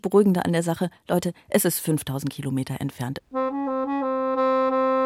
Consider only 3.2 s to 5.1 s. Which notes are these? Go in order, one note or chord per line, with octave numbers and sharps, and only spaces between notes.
C4
C#4
C4
C#4
C4
C4
C4